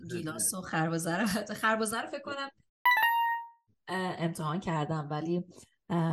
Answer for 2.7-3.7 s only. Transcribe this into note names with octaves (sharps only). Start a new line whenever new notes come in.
B5
B6
A5
A#5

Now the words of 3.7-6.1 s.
امتحان کردم ولی